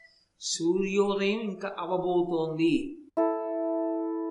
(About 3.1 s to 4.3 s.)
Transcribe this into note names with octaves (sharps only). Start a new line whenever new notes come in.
E4 A4